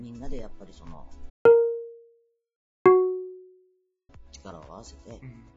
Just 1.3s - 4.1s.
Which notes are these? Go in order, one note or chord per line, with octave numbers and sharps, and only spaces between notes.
A#4
F#4